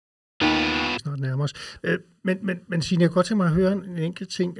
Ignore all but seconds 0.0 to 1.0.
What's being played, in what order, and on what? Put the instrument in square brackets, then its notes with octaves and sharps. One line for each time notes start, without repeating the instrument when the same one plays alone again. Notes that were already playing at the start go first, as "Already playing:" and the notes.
[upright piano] D#2 [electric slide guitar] B3 F4 B4